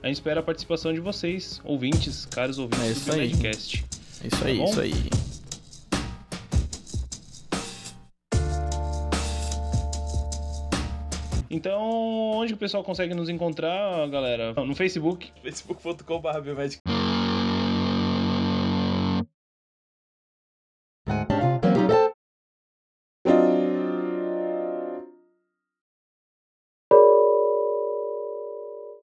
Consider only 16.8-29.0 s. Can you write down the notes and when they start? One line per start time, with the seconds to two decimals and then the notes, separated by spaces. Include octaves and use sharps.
16.87 F#2 A#3
21.07 D2 G#2 F#5 G#5
21.30 G#2 C#4 D4 G4 A5
21.41 C3 F4 F5
21.62 E3 F#3 A#3 C4 C#4
21.76 F#3 C#4 D#4 F4 G4
21.89 A4 C5 D#5 F#5 G5 A5
23.25 F#3 C4 D4 F4 D#5
26.91 F#4 G#4 A#4 C#5 D5 B5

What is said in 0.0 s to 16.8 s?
a gente espera a participação de vocês, ouvintes, caros ouvintes É isso do aí. podcast. Isso aí, Tá bom? isso aí. Então, onde o pessoal consegue nos encontrar, galera? No Facebook, facebook.com.br